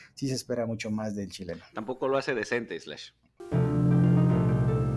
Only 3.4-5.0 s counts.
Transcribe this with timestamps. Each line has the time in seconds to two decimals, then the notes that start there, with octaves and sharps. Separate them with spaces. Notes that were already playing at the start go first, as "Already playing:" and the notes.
Already playing: F4 G4
3.51 D2 C3 F3 A3
3.91 G4
4.03 F4
4.16 D#4
4.29 C2 A#2 A3 F4
4.49 G4
4.68 A4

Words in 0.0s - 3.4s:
sí se espera mucho más del chileno. Tampoco lo hace decente, Slash.